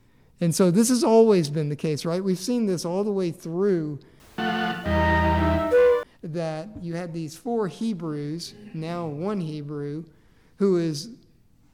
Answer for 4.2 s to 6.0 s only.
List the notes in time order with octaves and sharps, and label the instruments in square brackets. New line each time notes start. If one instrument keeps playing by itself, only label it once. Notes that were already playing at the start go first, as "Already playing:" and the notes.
[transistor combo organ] F3 A3 F#5
[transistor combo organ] E2 G3 [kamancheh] D#5 A#5
[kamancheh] D#4 E5
[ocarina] B4 [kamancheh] D5 C6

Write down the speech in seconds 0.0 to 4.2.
And so this has always been the case, right? We've seen this all the way through